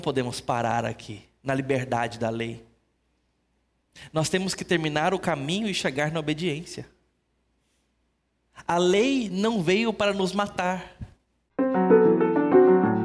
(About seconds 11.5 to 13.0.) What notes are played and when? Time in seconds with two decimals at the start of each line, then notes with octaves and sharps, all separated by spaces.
11.59 C4
11.74 F#3
11.90 B3 A4
12.05 E3
12.21 A4
12.36 D4
12.52 C4 F#4
12.67 F#3
12.83 A2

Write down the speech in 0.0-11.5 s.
podemos parar aqui, na liberdade da lei. Nós temos que terminar o caminho e chegar na obediência. A lei não veio para nos matar,